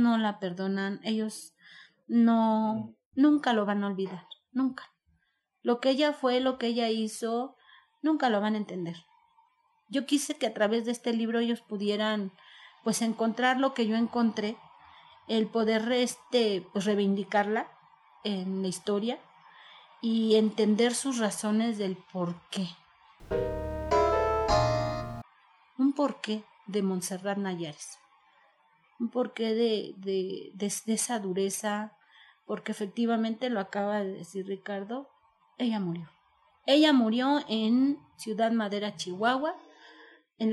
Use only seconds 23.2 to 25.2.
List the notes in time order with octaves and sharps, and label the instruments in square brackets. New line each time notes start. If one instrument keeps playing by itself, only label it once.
[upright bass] D1 G#1 [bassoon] D#4 [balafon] G4 A#4 B4
[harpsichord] E4 [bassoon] F4 [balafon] G#4 D5
[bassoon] A4 [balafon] B4 C5
[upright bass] D2 A#2 [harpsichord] D4 F4 D#5 [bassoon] D#4 [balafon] G#5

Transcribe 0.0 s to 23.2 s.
no la perdonan, ellos no, nunca lo van a olvidar, nunca. Lo que ella fue, lo que ella hizo, nunca lo van a entender. Yo quise que a través de este libro ellos pudieran, pues, encontrar lo que yo encontré, el poder, este, pues, reivindicarla en la historia y entender sus razones del por qué.